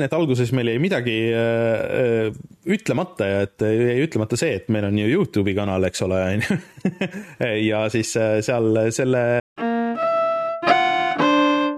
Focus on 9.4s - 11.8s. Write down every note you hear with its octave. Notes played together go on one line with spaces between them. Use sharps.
A#3
E5
F4 F#5
D4 C5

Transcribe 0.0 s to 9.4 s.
et alguses meil jäi midagi äh, ütlemata ja et jäi ütlemata see, et meil on ju Youtube'i kanal, eks ole, on ju. ja siis seal selle